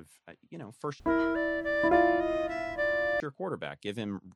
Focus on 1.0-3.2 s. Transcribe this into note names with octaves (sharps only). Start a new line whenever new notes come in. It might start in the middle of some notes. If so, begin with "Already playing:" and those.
E4 A#4
D5
D5
E4
F4 D5
D#5
E5
D5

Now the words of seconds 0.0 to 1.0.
of uh, you know first